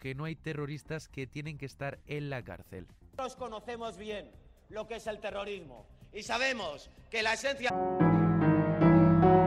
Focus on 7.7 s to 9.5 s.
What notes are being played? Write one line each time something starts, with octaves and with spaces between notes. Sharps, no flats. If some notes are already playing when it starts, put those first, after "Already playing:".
Already playing: C#2 C#3 F3 F#3 F#4
G#1 G#2 E3 E4
D#3 D#4
A1 G2 E3 E4
F#3 F#4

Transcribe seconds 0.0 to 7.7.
que no hay terroristas que tienen que estar en la cárcel. Nosotros conocemos bien lo que es el terrorismo y sabemos que la esencia